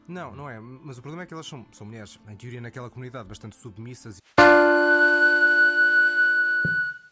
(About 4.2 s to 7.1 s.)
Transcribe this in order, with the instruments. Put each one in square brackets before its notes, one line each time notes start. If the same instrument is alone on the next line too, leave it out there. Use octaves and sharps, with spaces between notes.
[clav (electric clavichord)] D4 F4 [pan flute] F#6